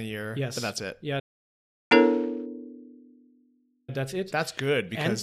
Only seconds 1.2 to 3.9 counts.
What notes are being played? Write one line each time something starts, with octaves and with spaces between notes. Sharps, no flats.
B3 D4 E4 A4 A#4 C#5